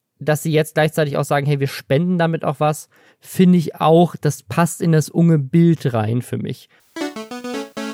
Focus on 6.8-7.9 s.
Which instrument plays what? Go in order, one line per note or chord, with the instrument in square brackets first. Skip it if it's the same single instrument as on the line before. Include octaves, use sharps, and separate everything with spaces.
[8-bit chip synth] E4
D4 F#4
A3
B3
B3
A3 C#4
A3 C#4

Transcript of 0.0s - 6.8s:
dass sie jetzt gleichzeitig auch sagen, hey, wir spenden damit auch was, finde ich auch, das passt in das unge Bild rein für mich.